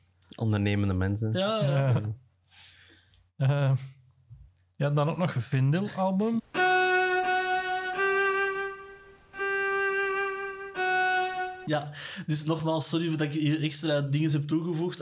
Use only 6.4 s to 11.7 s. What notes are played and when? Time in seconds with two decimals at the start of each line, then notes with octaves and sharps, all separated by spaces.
6.55 F#4
7.25 F#4
7.95 G4
9.35 G4
10.76 F#4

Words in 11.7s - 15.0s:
Ja, dus nogmaals, sorry dat ik hier extra dingen heb toegevoegd.